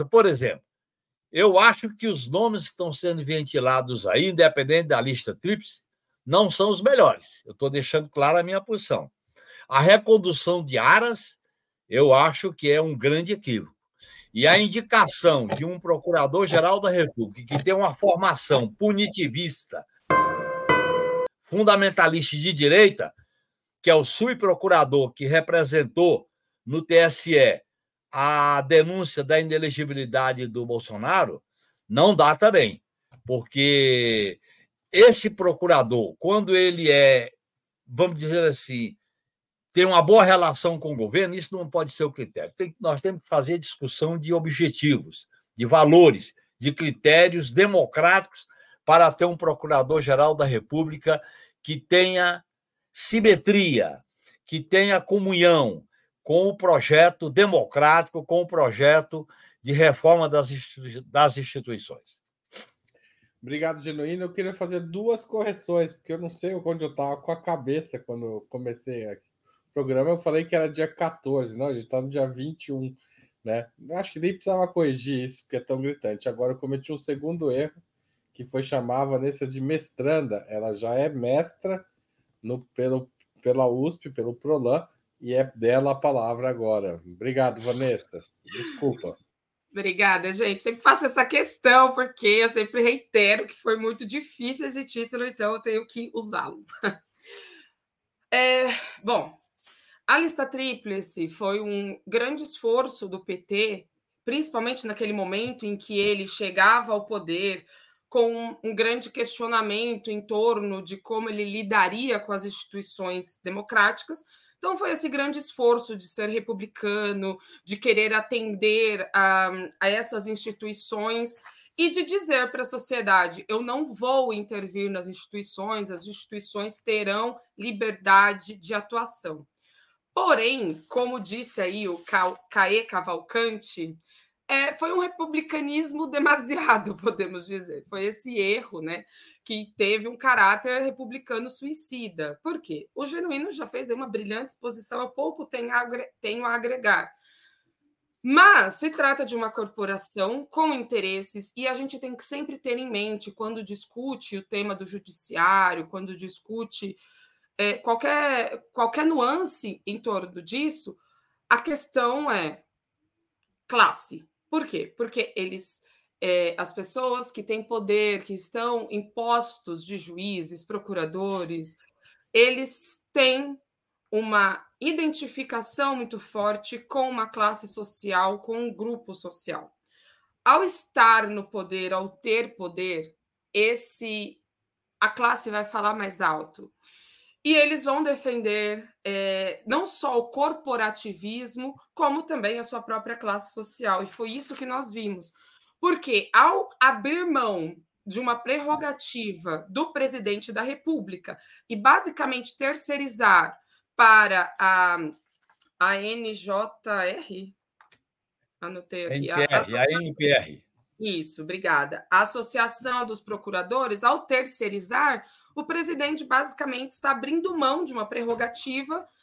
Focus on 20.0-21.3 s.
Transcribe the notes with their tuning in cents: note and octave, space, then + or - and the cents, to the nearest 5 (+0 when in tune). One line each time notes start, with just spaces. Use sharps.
C5 -5
B4 +30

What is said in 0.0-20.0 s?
Por exemplo, eu acho que os nomes que estão sendo ventilados aí, independente da lista tríplice, não são os melhores. Eu estou deixando clara a minha posição. A recondução de Aras, eu acho que é um grande equívoco. E a indicação de um procurador-geral da República que tem uma formação punitivista,